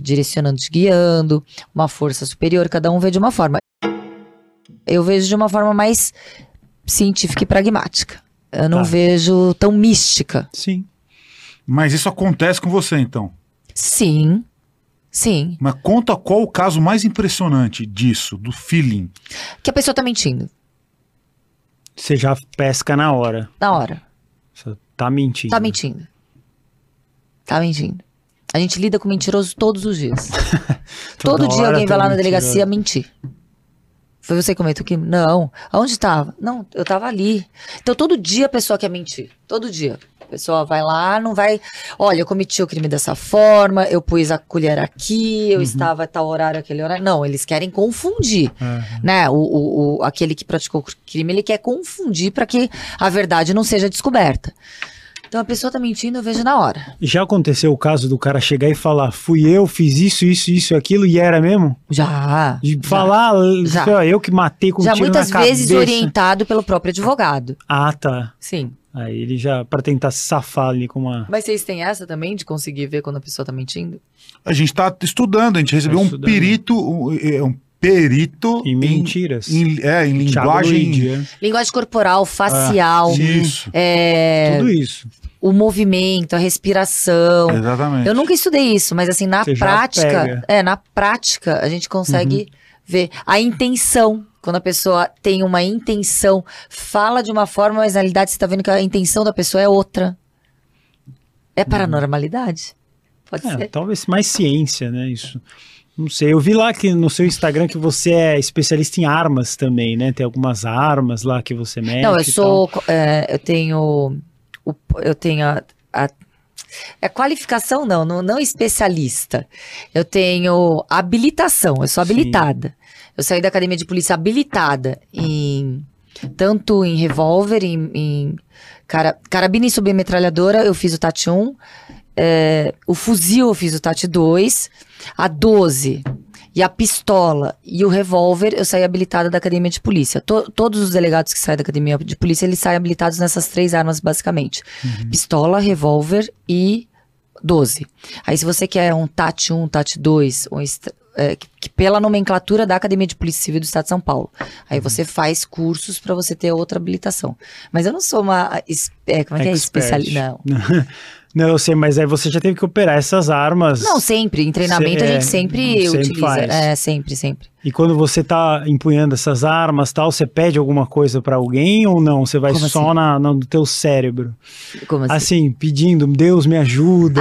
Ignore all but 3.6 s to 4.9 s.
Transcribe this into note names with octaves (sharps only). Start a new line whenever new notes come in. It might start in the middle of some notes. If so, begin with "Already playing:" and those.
E4 F#4 G#4 A#4 F5